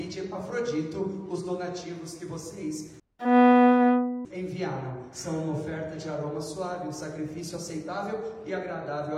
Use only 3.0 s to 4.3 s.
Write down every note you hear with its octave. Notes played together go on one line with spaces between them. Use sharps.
B3